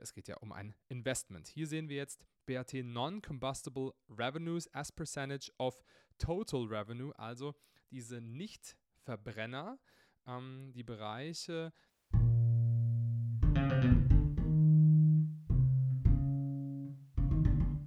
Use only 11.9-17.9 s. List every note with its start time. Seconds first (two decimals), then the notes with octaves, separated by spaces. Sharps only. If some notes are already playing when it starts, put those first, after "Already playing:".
12.13 A#2
13.43 D3
13.55 C#3
13.69 C3
13.82 B2
13.91 C#3
13.96 C3
14.10 D3
14.38 D#3
15.50 C3
16.05 C#3
17.17 C#3
17.31 D#3
17.45 D3
17.60 D3